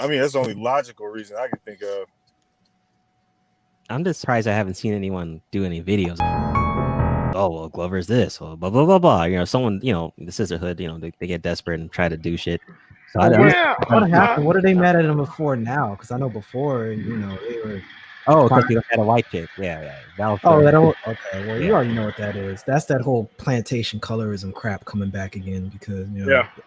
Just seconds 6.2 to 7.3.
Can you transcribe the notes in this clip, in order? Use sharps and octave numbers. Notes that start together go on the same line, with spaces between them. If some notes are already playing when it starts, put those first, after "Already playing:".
Already playing: E1 G#5
D2
E1 C#6
C3
E1